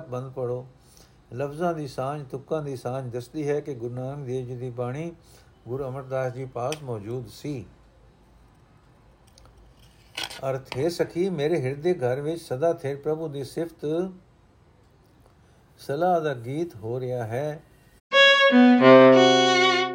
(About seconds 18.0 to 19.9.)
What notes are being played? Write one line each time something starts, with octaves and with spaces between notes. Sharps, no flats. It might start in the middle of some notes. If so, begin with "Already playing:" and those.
C#5
B3
C3
F#4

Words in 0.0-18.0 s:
ਬੰਦ ਪੜੋ ਲਫ਼ਜ਼ਾਂ ਦੀ ਸਾਂਝ, ਤੁਕਾਂ ਦੀ ਸਾਂਝ ਦੱਸਦੀ ਹੈ ਕਿ ਗੁਰੂ ਨਾਨਕ ਦੇਵ ਜੀ ਦੀ ਬਾਣੀ ਗੁਰੂ ਅਮਰਦਾਸ ਜੀ ਪਾਸ ਮੌਜੂਦ ਸੀ। ਅਰਥ ਹੈ, ਸਖੀ, ਮੇਰੇ ਹਿਰਦੇ ਘਰ ਵਿੱਚ ਸਦਾ ਥੇ ਪ੍ਰਭੂ ਦੀ ਸਿਫਤ ਸਲਾਹ ਦਾ ਗੀਤ ਹੋ ਰਿਹਾ ਹੈ।